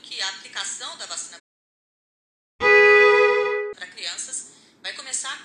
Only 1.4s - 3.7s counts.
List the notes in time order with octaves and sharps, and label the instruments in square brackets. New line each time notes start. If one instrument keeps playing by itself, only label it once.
[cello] G#4 B4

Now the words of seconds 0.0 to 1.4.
que a aplicação da vacina